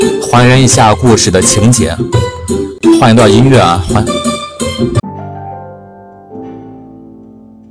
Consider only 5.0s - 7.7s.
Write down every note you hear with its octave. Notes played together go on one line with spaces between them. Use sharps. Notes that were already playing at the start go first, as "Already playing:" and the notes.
G1 G2 D3 A5
F5
G5
C5
A1 A2 G3 C4 A4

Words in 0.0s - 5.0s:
还原一下故事的情节，换一段音乐啊，换，